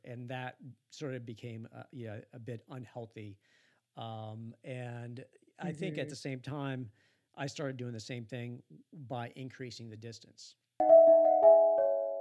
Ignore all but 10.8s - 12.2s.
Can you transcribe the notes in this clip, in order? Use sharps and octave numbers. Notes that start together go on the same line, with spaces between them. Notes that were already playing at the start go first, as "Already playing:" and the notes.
Already playing: D#4 D#5 F#5
E5
D#4 E5
D#5 F#5
G#4 E5 G#5
C#5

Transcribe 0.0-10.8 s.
And that sort of became, uh, you know, a bit unhealthy. Um, and mm-hmm. I think at the same time, I started doing the same thing by increasing the distance.